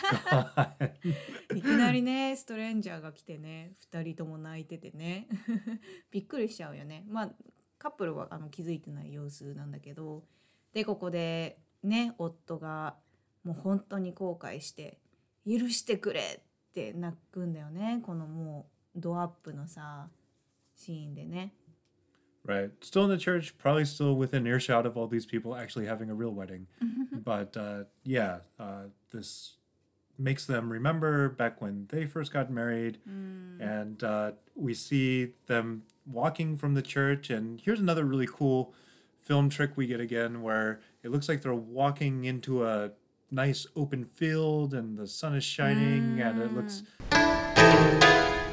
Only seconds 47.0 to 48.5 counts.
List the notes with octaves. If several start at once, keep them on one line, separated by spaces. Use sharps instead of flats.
D4 E4
C3 E3 D#4 E4 A4
D#3
B3 E4 F4 G#4 F5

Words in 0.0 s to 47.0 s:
gone. いきなりねストレンジャーが来てね2人とも泣いててね びっくりしちゃうよねまあカップルはあの気づいてない様子なんだけどでここでね夫がもう本当に後悔して「許してくれ!」って泣くんだよねこのもうドアップのさシーンでね Right. Still in the church, probably still within earshot of all these people actually having a real wedding. but uh, yeah, uh, this makes them remember back when they first got married. And uh, we see them walking from the church. And here's another really cool film trick we get again where it looks like they're walking into a nice open field and the sun is shining and it looks